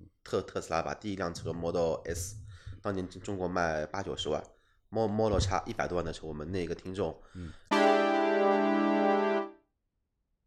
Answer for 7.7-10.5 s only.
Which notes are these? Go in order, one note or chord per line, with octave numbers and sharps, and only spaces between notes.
G#3 D4 E4 G4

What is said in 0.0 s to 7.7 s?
特特斯拉把第一辆车 Model S，当年中国卖八九十万，Mo Model X 一百多万的车，我们那个听众，嗯，